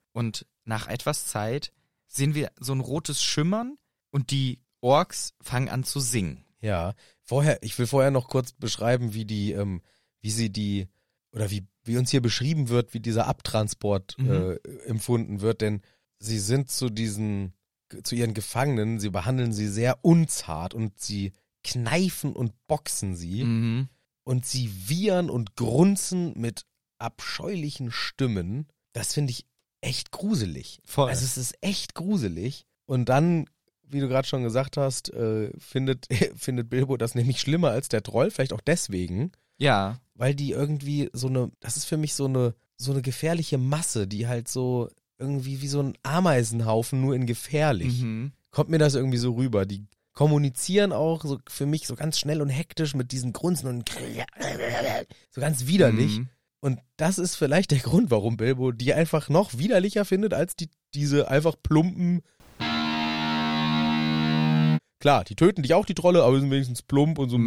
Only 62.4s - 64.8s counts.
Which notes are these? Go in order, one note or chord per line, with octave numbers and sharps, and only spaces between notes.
D#3 A#3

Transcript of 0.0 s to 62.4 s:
Und nach etwas Zeit sehen wir so ein rotes Schimmern und die Orks fangen an zu singen. Ja, vorher, ich will vorher noch kurz beschreiben, wie die, ähm, wie sie die, oder wie, wie uns hier beschrieben wird, wie dieser Abtransport Mhm. äh, empfunden wird, denn sie sind zu diesen, zu ihren Gefangenen, sie behandeln sie sehr unzart und sie kneifen und boxen sie Mhm. und sie wiehern und grunzen mit abscheulichen Stimmen. Das finde ich echt gruselig. Voll. Also es ist echt gruselig. Und dann, wie du gerade schon gesagt hast, äh, findet, findet Bilbo das nämlich schlimmer als der Troll, vielleicht auch deswegen, ja, weil die irgendwie so eine, das ist für mich so eine, so eine gefährliche Masse, die halt so irgendwie wie so ein Ameisenhaufen, nur in gefährlich. mhm. Kommt mir das irgendwie so rüber. Die kommunizieren auch so für mich so ganz schnell und hektisch mit diesen Grunzen und so ganz widerlich. Mhm. Und das ist vielleicht der Grund, warum Bilbo die einfach noch widerlicher findet als die, diese einfach plumpen,